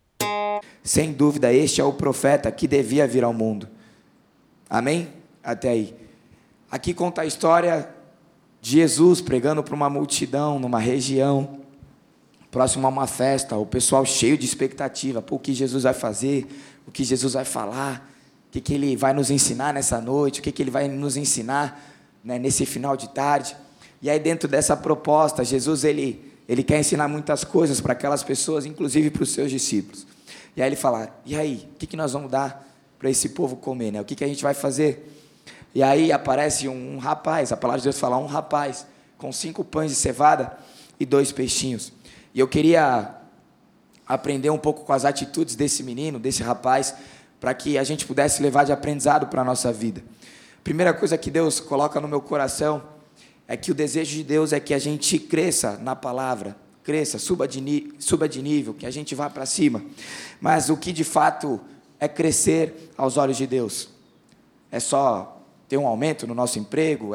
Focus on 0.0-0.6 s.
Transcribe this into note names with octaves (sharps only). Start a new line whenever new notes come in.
G#3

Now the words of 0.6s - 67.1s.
sem dúvida, este é o profeta que devia vir ao mundo. Amém? Até aí. Aqui conta a história de Jesus pregando para uma multidão numa região próximo a uma festa, o pessoal cheio de expectativa, Pô, o que Jesus vai fazer, o que Jesus vai falar, o que, que ele vai nos ensinar nessa noite, o que, que ele vai nos ensinar né, nesse final de tarde. E aí dentro dessa proposta, Jesus ele ele quer ensinar muitas coisas para aquelas pessoas, inclusive para os seus discípulos. E aí ele fala: "E aí, o que que nós vamos dar para esse povo comer, né? O que que a gente vai fazer?" E aí aparece um, um rapaz, a palavra de Deus fala um rapaz com cinco pães de cevada e dois peixinhos. E eu queria aprender um pouco com as atitudes desse menino, desse rapaz, para que a gente pudesse levar de aprendizado para a nossa vida. Primeira coisa que Deus coloca no meu coração é que o desejo de Deus é que a gente cresça na palavra, cresça, suba de, suba de nível, que a gente vá para cima. Mas o que de fato é crescer aos olhos de Deus? É só ter um aumento no nosso emprego?